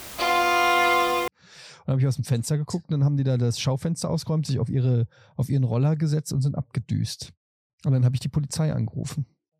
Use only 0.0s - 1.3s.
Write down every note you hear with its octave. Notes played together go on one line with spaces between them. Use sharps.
B3 F4